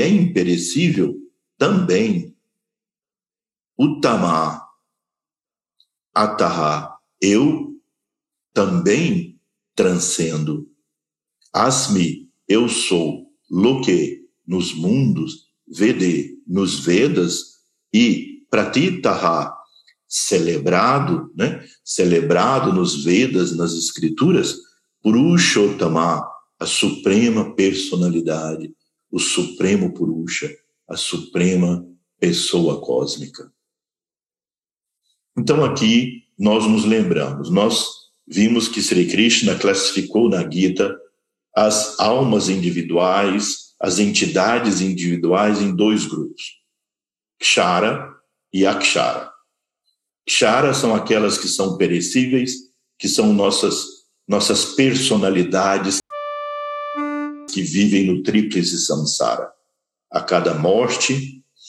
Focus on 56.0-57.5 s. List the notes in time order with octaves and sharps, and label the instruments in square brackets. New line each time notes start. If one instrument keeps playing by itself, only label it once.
[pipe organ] D5
[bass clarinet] D4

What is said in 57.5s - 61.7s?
que vivem no tríplice samsara. A cada morte,